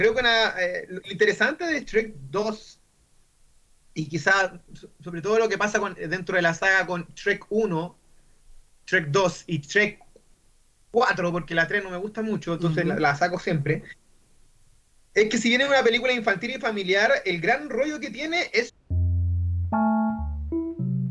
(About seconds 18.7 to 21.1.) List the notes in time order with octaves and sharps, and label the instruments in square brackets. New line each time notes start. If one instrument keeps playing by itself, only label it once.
[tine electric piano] F2
A3 E5 G#5 A5 C#6 F6
D2
E4
C3 F#3